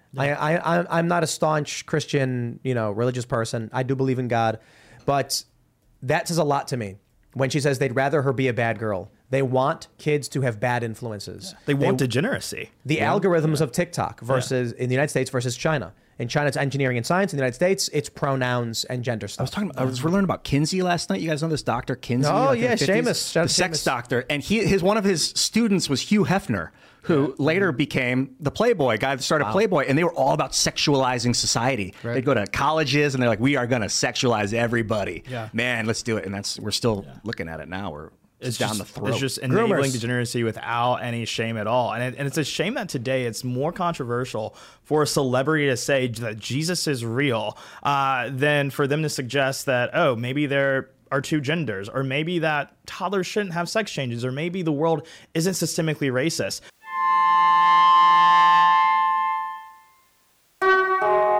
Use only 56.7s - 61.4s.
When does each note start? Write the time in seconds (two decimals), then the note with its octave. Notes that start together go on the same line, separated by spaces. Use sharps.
56.87 A5 C6
60.62 F#4
61.01 G#3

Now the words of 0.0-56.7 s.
I, I, I, I'm not a staunch Christian, you know, religious person. I do believe in God, but that says a lot to me when she says they'd rather her be a bad girl. They want kids to have bad influences. They want degeneracy. The Yeah. algorithms of TikTok versus in the United States versus China. In China, it's engineering and science. In the United States, it's pronouns and gender stuff. I was talking. About, I was learning about Kinsey last night. You guys know this doctor Kinsey? Oh, like yeah, the 50s? Seamus. The sex Seamus. doctor, and he his one of his students was Hugh Hefner, who later became the Playboy guy that started Wow. Playboy, and they were all about sexualizing society. Right. They'd go to colleges, and they're like, "We are going to sexualize everybody." Yeah. man, let's do it. And that's we're still looking at it now. We're it's down just, the throat. It's just enabling Groomers. degeneracy without any shame at all. And, it, and it's a shame that today it's more controversial for a celebrity to say that Jesus is real uh, than for them to suggest that, oh, maybe there are two genders, or maybe that toddlers shouldn't have sex changes, or maybe the world isn't systemically racist.